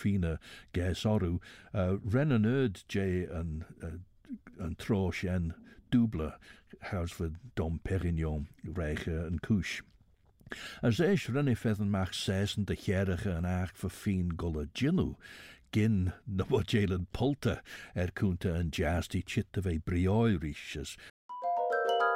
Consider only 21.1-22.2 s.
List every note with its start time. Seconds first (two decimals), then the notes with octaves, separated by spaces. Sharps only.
21.29 B5
21.42 C5 F5
21.57 B4 D#5 A#5
21.70 A#4 C#5 E6 G6
21.85 G4 A#4 C5 F5 A#5 F#7
22.00 G#5 B5 D#6 F6 G#6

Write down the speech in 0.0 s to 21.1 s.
Fina gas oru. Uh, Ren and Erd J and uh, and Trosh and Dubler house for Dom Perignon Reiche and Couche As eis rinne fedden maach seisen de cherige en aag for fin gulle ginu, gin na wajelen polta er kunta an jasti chitta ve brioirish